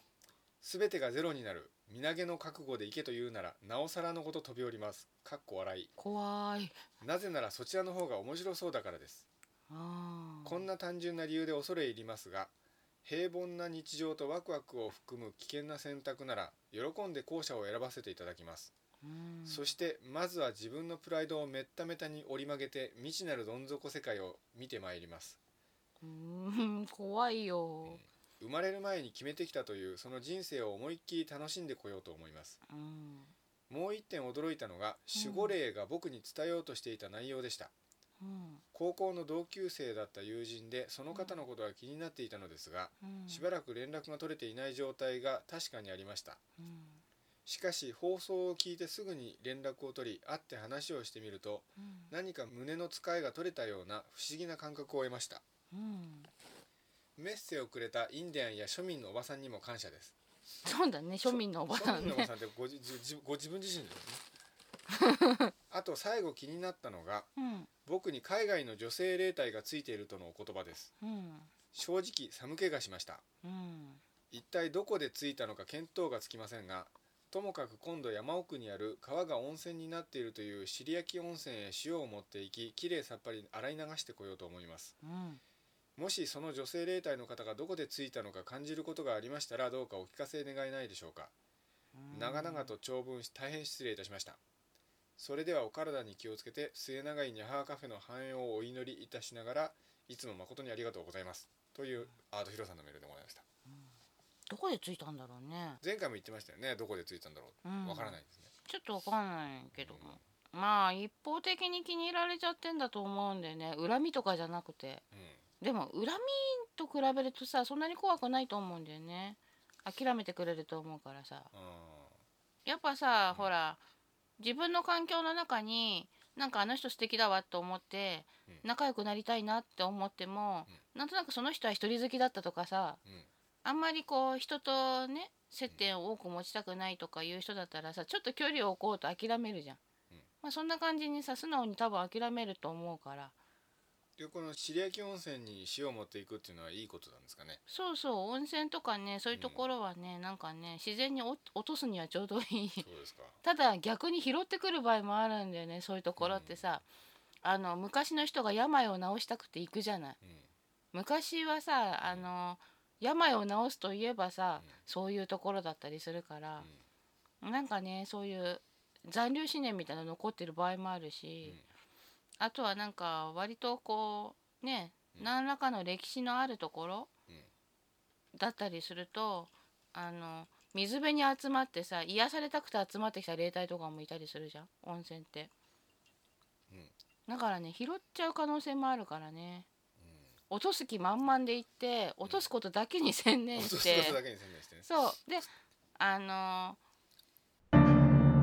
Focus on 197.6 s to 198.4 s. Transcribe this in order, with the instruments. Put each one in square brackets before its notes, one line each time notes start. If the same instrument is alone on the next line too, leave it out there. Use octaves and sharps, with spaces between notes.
[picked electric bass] D2 C#3 F3 A#3 [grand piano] D4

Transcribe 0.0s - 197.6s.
全てがゼロになる。身投げの覚悟で行けと言うならなおさらのこと飛び降ります。かっこ笑い。怖い。なぜならそちらの方が面白そうだからです。こんな単純な理由で恐れ入りますが平凡な日常とワクワクを含む危険な選択なら喜んで後者を選ばせていただきます。うんそしてまずは自分のプライドをめっためたに折り曲げて未知なるどん底世界を見てまいります。うん怖いよ。生まれる前に決めてきたというその人生を思いっきり楽しんでこようと思います。うん。もう一点驚いたのが守護霊が僕に伝えようとしていた内容でした。うん。高校の同級生だった友人でその方のことが気になっていたのですがうん。しばらく連絡が取れていない状態が確かにありました。うんしかし放送を聞いてすぐに連絡を取り会って話をしてみるとうん。何か胸の使いが取れたような不思議な感覚を得ました。うん。メッセをくれたインディアンや庶民のおばさんにも感謝です。そうだね庶民のおばさんね。庶民のおばさんってごじじご自分自身ですね。あと最後気になったのがうん。僕に海外の女性霊体がついているとのお言葉です。うん。正直寒気がしました。うん。一体どこでついたのか見当がつきませんがともかく今度山奥にある川が温泉になっているという尻焼き温泉へ塩を持っていききれいさっぱり洗い流してこようと思います。うん。もしその女性霊体の方がどこでついたのか感じることがありましたらどうかお聞かせ願えないでしょうか。長々と長文し大変失礼いたしました。それではお体に気をつけて末永いにゃはカフェの繁栄をお祈りいたしながらいつも誠にありがとうございます。というアートヒロさんのメールでございましたどこでついたんだろうね。前回も言ってましたよね。どこでついたんだろう。うん。わからないですね。ちょっとわかんないけど。もまあ一方的に気に入られちゃってんだと思うんでね。恨みとかじゃなくて。でも恨みと比べるとさそんなに怖くないと思うんだよね。諦めてくれると思うからさ。やっぱさ、ほら自分の環境の中になんかあの人素敵だわと思ってうん。仲良くなりたいなって思っても、なんとなくその人は一人好きだったとかさあんまりこう人とね接点を多く持ちたくないとかいう人だったらさちょっと距離を置こうと諦めるじゃん、うん。まあそんな感じにさ素直に多分諦めると思うから。でこの尻焼き温泉に塩を持っていくっていうのはいいことなんですかね？そうそう温泉とかねそういうところはね、なんかね自然にお落とすにはちょうどいい。そうですか。ただ逆に拾ってくる場合もあるんだよねそういうところってさ、あの昔の人が病を治したくて行くじゃない。うん。昔はさあの病を治すといえばさ、うん。そういうところだったりするからう、ん。なんかねそういう残留思念みたいなの残ってる場合もあるし、あとはなんか割とこうね、うん。何らかの歴史のあるところうん。だったりするとあの水辺に集まってさ癒されたくて集まってきた霊体とかもいたりするじゃん温泉って。うん。だからね拾っちゃう可能性もあるからね落とす気満々で行って落とすことだけに専念して、すことだけに専念してね。そう。であの